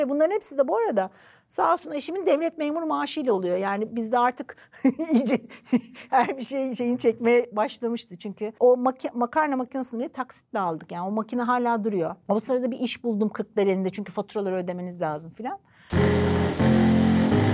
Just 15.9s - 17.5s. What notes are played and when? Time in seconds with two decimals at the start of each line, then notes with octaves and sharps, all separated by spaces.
15.93 F2 C3 G#3
16.59 F2 C3 A3
17.31 G#2 B2 D#3 G#3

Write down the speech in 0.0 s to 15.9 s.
ve bunların hepsi de bu arada sağ olsun eşimin devlet memuru maaşıyla oluyor. Yani bizde artık iyice her bir şey şeyini çekmeye başlamıştı. Çünkü o maki- makarna makinesini taksitle aldık. Yani o makine hala duruyor. O sırada bir iş buldum 40 elinde çünkü faturaları ödemeniz lazım filan.